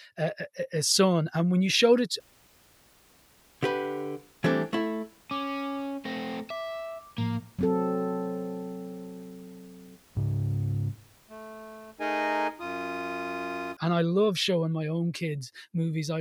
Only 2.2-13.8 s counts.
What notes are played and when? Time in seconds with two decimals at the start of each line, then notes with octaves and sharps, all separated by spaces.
3.63 D3 G4 B4
4.44 E3 G3 A3 C4 D4 A4
4.73 A3 E4
5.31 C#4 D6
6.05 A3 C4 A#6
6.50 E5 D6
7.18 A2 F3 A#3
7.59 F#3 C4 A4
10.17 G#2 C#3
11.29 A3
12.00 A3 D#4 G#4 A#4 D#5 G#5
12.60 F#2 F4 D#6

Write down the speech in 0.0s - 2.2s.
a, a, a son. And when you showed it,